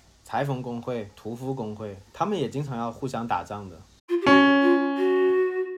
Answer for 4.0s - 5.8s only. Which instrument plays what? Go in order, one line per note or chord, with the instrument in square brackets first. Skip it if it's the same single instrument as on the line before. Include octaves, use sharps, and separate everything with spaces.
[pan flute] F4
G4
[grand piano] C#4 [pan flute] F#4
[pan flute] F4
F#4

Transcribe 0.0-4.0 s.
裁缝工会、屠夫工会，他们也经常要互相打仗的，